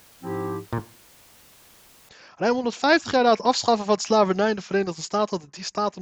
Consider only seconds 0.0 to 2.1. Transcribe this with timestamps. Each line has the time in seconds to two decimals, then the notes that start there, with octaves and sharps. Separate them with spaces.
0.22 G#2 F3 C4 E4 G4
0.73 A#2